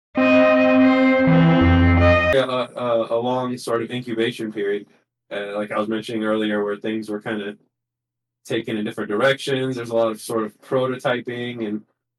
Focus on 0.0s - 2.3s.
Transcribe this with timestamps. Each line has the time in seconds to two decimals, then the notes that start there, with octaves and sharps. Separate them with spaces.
0.17 C4 D#5
0.82 C5
1.27 E3 C4
1.61 F2
1.99 D#5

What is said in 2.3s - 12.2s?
a, a, a long sort of incubation period, uh, like I was mentioning earlier, where things were kind of taken in different directions. There's a lot of sort of prototyping and